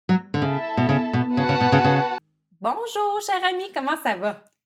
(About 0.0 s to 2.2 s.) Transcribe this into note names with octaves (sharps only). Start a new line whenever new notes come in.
F#3
D3
C#3 E4 A4 E5 A5
B2
C#3
B2
C#3 F#4 B4 F#5 A5
C#3
B2
C#3
C#3